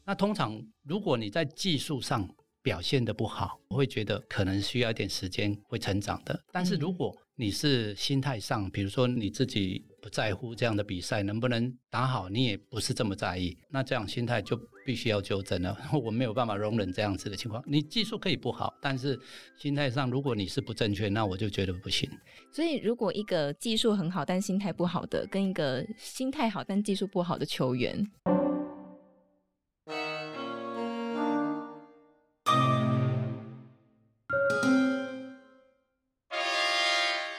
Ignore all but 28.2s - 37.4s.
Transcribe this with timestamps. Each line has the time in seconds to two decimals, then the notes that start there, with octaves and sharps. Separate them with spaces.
28.26 F#3 C4 D4
29.88 D#3 E5 F#5
30.33 A#2 C#4
30.76 A#3
31.13 D#3 D4 F5
32.46 A2 C3 D#5 D6 D#6
34.30 C#5 F6
34.50 G#4
34.63 C4
36.31 E4 F4 G4 C#5 D#5 F5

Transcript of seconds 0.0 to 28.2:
那通常，如果你在技术上表现的不好，我会觉得可能需要一点时间会成长的。但是如果你是心态上，比如说你自己不在乎这样的比赛能不能打好，你也不是这么在意，那这样心态就必须要纠正了。我没有办法容忍这样子的情况。你技术可以不好，但是心态上如果你是不正确，那我就觉得不行。所以，如果一个技术很好但心态不好的，跟一个心态好但技术不好的球员，